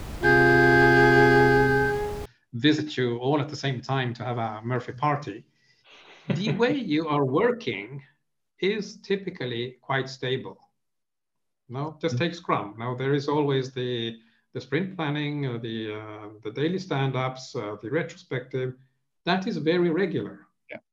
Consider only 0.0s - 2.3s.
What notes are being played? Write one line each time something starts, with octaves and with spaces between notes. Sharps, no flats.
C3 F4 G#4 G6